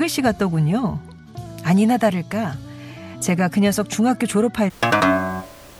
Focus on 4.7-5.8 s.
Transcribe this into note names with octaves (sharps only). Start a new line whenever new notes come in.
A#2
G#2
F#2